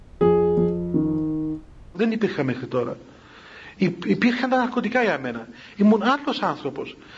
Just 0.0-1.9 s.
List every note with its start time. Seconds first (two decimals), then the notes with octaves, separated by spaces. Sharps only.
0.21 F2 G#4
0.57 F2
0.94 D#3